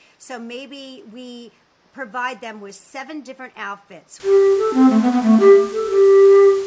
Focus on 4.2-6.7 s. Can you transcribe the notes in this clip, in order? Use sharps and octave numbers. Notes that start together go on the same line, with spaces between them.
G4
A4
C4
A3
B3
B3
A3
G4
A4
G4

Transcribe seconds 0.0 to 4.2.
So maybe we provide them with seven different outfits.